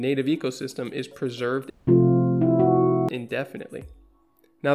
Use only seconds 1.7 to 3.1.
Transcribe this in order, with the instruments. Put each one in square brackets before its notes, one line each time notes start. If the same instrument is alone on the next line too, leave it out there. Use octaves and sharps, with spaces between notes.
[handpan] C3 F3 A3 F4
E4
F#4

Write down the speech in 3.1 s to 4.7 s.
indefinitely. Now,